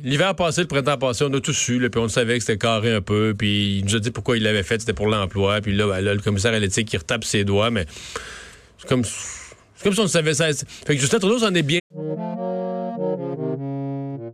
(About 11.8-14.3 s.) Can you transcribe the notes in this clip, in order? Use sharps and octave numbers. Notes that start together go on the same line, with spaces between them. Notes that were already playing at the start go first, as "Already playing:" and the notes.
D#3 F#3
F#3
F3 A3
F#3 A#3
D#3 F#3
C#3 F3
C3 D#3
C#3
A#2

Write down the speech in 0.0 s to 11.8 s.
L'hiver passé, le printemps passé, on a tous su, puis on le savait que c'était carré un peu, puis il nous a dit pourquoi il l'avait fait, c'était pour l'emploi, puis là, ben, là, le commissaire à l'éthique, il retape ses doigts, mais c'est comme, c'est comme si on le savait ça. Fait que Justin Trudeau, c'en est bien.